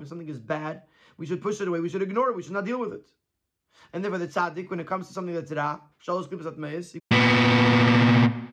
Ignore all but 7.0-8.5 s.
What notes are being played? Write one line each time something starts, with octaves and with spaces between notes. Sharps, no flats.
A#2 B3